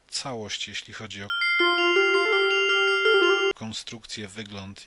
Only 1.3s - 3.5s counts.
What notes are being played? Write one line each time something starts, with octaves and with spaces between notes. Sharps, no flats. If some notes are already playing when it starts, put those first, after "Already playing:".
Already playing: F6
C7
F4 F6
F4 F7
G4 F6
F4 C7
A4
G4 F6
F7
G4 F6
C7
A4 F6
G4
F4 F7
G4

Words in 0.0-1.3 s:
całość, jeśli chodzi o